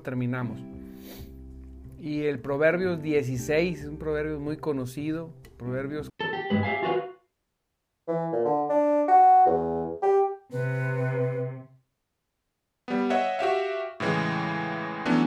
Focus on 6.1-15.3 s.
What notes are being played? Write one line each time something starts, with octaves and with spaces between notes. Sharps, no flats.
A4
G4
G2 G#3 B4
G4 E5 F5 G#5
F4 F#4 B4 F5
E3
A#2
D3
D4
F#4
E2
G4
C3 B4
G3 B3
C#5 D#5 E5 F#5
F#4 G4 E5 F5
A2 C#3 E3 G#3
E3 F#3 A3 B3 C#4 D4